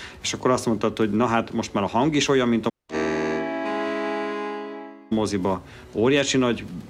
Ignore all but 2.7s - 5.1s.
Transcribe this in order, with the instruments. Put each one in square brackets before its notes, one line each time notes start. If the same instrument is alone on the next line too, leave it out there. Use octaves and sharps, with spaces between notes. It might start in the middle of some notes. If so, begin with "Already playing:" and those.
[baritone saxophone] D#2 [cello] C#4 E4
[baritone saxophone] G#3